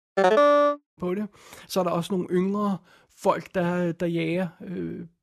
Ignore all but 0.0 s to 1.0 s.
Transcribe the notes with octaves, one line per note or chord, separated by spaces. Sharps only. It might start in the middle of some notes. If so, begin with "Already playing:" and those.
G3
F#3
A3
D4